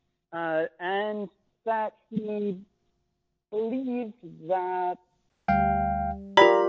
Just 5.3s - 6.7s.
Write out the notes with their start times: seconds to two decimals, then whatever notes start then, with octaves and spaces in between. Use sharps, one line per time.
5.48 D2 G3 F5 G5
6.37 F4 G4 A#4 D5 A#5 B5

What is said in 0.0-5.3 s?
Uh, and that he believed that